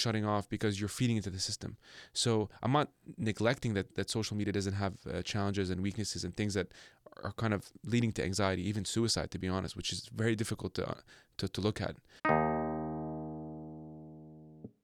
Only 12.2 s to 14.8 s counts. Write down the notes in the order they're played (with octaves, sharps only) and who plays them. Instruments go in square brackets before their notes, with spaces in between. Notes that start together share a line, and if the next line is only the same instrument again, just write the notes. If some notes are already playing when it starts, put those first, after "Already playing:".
[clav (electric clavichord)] D#2 D#4